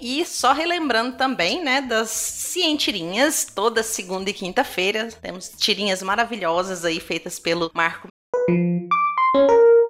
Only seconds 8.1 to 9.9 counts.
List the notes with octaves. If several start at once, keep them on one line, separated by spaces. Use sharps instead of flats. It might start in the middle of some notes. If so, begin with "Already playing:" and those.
B4
F3
D6
C6
C#4
A#4